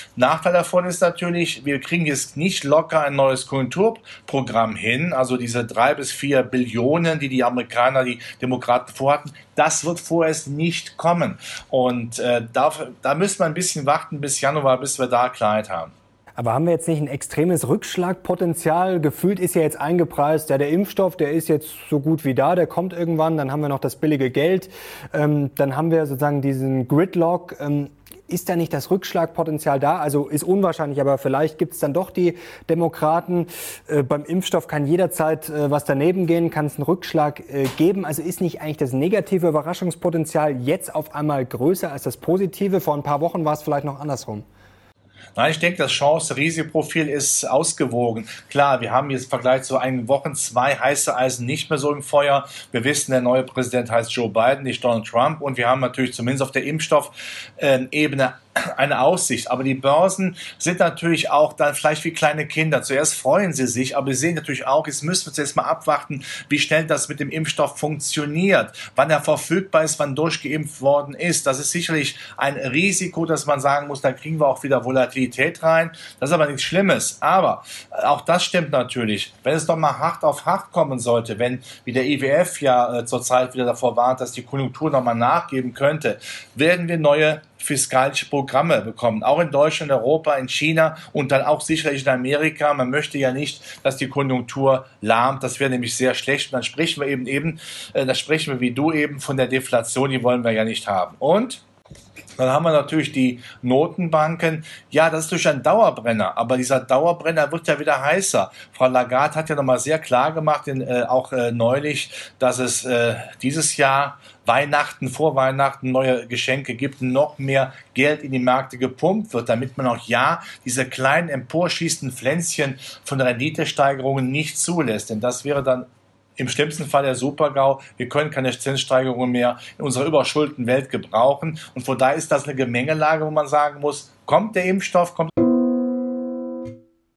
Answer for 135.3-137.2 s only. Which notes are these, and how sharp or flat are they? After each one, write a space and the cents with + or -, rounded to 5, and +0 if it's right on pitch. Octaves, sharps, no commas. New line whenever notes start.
B3 +0 E4 +15 C5 +0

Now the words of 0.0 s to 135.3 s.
Nachteil davon ist natürlich, wir kriegen jetzt nicht locker ein neues Konjunkturprogramm hin, also diese drei bis vier Billionen, die die Amerikaner, die Demokraten vorhatten, das wird vorerst nicht kommen. Und äh, da, da müssen wir ein bisschen warten bis Januar, bis wir da Klarheit haben. Aber haben wir jetzt nicht ein extremes Rückschlagpotenzial? Gefühlt ist ja jetzt eingepreist, ja, der Impfstoff, der ist jetzt so gut wie da, der kommt irgendwann, dann haben wir noch das billige Geld, ähm, dann haben wir sozusagen diesen Gridlock. Ähm, ist da nicht das Rückschlagpotenzial da? Also ist unwahrscheinlich, aber vielleicht gibt es dann doch die Demokraten. Äh, beim Impfstoff kann jederzeit äh, was daneben gehen, kann es einen Rückschlag äh, geben. Also ist nicht eigentlich das negative Überraschungspotenzial jetzt auf einmal größer als das positive? Vor ein paar Wochen war es vielleicht noch andersrum. Nein, ich denke, das Chance-Risikoprofil ist ausgewogen. Klar, wir haben jetzt im Vergleich zu einigen Wochen zwei heiße Eisen nicht mehr so im Feuer. Wir wissen, der neue Präsident heißt Joe Biden, nicht Donald Trump. Und wir haben natürlich zumindest auf der Impfstoffebene eine Aussicht. Aber die Börsen sind natürlich auch dann vielleicht wie kleine Kinder. Zuerst freuen sie sich, aber sie sehen natürlich auch, jetzt müssen wir zuerst mal abwarten, wie schnell das mit dem Impfstoff funktioniert, wann er verfügbar ist, wann durchgeimpft worden ist. Das ist sicherlich ein Risiko, dass man sagen muss, da kriegen wir auch wieder Volatilität rein. Das ist aber nichts Schlimmes. Aber auch das stimmt natürlich. Wenn es doch mal hart auf hart kommen sollte, wenn, wie der IWF ja äh, zurzeit wieder davor warnt, dass die Konjunktur nochmal nachgeben könnte, werden wir neue fiskalische Programme bekommen, auch in Deutschland, Europa, in China und dann auch sicherlich in Amerika. Man möchte ja nicht, dass die Konjunktur lahmt. Das wäre nämlich sehr schlecht. Und dann sprechen wir eben eben, äh, da sprechen wir wie du eben von der Deflation, die wollen wir ja nicht haben. Und dann haben wir natürlich die Notenbanken. Ja, das ist durch ein Dauerbrenner, aber dieser Dauerbrenner wird ja wieder heißer. Frau Lagarde hat ja nochmal sehr klar gemacht, in, äh, auch äh, neulich, dass es äh, dieses Jahr Weihnachten, vor Weihnachten neue Geschenke gibt, noch mehr Geld in die Märkte gepumpt wird, damit man auch ja diese kleinen emporschießenden Pflänzchen von Renditesteigerungen nicht zulässt. Denn das wäre dann im schlimmsten Fall der Supergau. Wir können keine Zinssteigerungen mehr in unserer überschuldeten Welt gebrauchen. Und von daher ist das eine Gemengelage, wo man sagen muss, kommt der Impfstoff, kommt